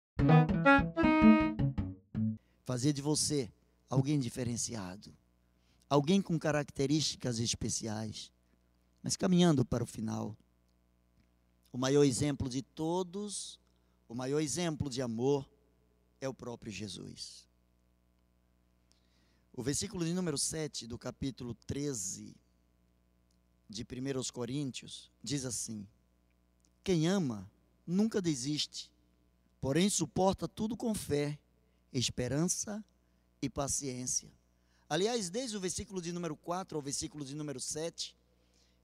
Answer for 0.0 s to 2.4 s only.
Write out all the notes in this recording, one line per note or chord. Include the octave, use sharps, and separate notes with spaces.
C#3
D#3 B3
F#3
E3
C#4
E3
E4
B3 D#4
A3
E3
C#3
F#2
A2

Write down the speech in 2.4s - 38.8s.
fazer de você alguém diferenciado, alguém com características especiais. Mas caminhando para o final, o maior exemplo de todos, o maior exemplo de amor é o próprio Jesus. O versículo de número 7 do capítulo 13 de 1 Coríntios diz assim: Quem ama nunca desiste, porém suporta tudo com fé, esperança e paciência. Aliás, desde o versículo de número 4 ao versículo de número 7,